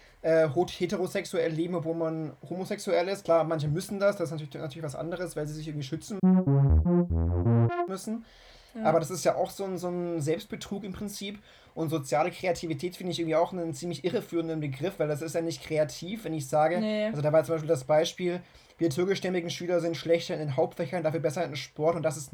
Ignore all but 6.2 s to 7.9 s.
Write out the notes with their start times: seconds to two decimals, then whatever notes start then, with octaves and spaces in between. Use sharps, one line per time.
6.23 F#3
6.46 C#3
6.69 D#2
6.85 F3
7.10 E2
7.28 F2
7.45 A#2
7.69 F4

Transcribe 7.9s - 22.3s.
müssen. Aber das ist ja auch so ein, so ein Selbstbetrug im Prinzip. Und soziale Kreativität finde ich irgendwie auch einen ziemlich irreführenden Begriff, weil das ist ja nicht kreativ, wenn ich sage, nee. also da war zum Beispiel das Beispiel, wir türkischstämmigen Schüler sind schlechter in den Hauptfächern, dafür besser in Sport und das ist